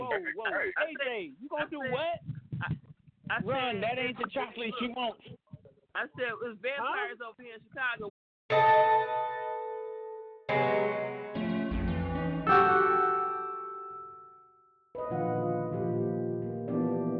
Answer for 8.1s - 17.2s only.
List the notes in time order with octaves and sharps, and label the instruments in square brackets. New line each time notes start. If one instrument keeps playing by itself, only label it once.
[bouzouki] A4 B4 D#5 A5
C3 F#3 G#3 B3
[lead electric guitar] F3 C#4 [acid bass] A3
[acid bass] A3
[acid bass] A#1 [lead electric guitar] F2
[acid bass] E3
[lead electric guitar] C#4 D#4
[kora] F#4 G4 A4 [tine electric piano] E6
[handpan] B4 D#5
A#2 D3 D#3 F3 F4 F#5
A#2 F3 G4
A#3
E3 F3 B3 D4 G4 D5